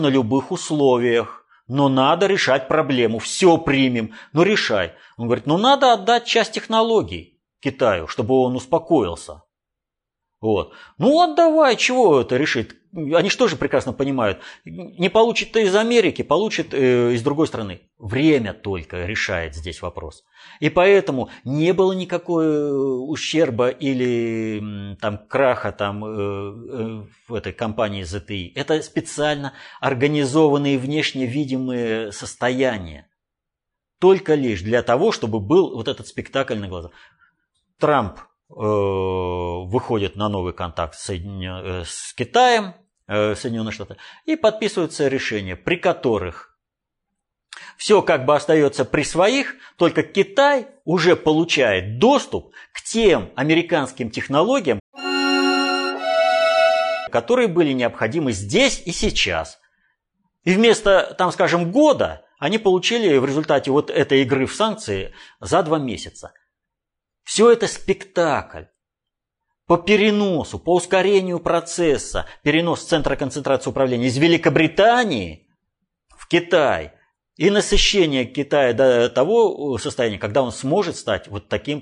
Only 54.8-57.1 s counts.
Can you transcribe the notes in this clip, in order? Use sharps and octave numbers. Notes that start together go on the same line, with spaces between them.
C#4 F#4 F6
E5 F#5 E6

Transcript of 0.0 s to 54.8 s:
на любых условиях, но надо решать проблему, все примем, но решай. Он говорит, ну надо отдать часть технологий Китаю, чтобы он успокоился. Вот. Ну отдавай, чего это решит? Они же прекрасно понимают? Не получит-то из Америки, получит э, из другой страны. Время только решает здесь вопрос. И поэтому не было никакой э, ущерба или там, краха там, э, э, в этой компании ZTI. Это специально организованные внешне видимые состояния. Только лишь для того, чтобы был вот этот спектакль на глазах. Трамп выходит на новый контакт с, Соединен... Э, с Китаем, э, Соединенные Штаты, и подписываются решения, при которых все как бы остается при своих, только Китай уже получает доступ к тем американским технологиям,